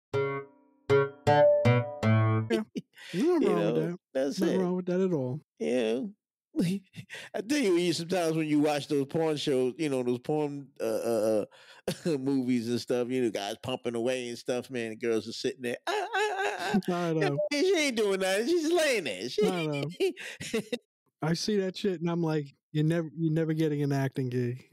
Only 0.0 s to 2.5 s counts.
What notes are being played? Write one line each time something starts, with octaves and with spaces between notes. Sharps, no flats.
C#3
C#3
D3
B2
A2